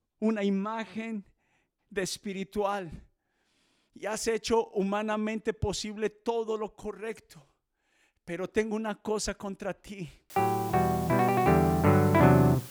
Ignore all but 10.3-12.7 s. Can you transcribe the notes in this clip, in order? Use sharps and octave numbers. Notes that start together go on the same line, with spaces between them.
A2 F#3 G4
E2 B2 G3 F#4
B2 G3 E4
F#4
G4
F#4
E2 D3 G3 G4
G2 D3 F#3
E4
E2 C3 F#3 D4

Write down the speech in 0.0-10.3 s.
una imagen de espiritual y has hecho humanamente posible todo lo correcto. Pero tengo una cosa contra ti.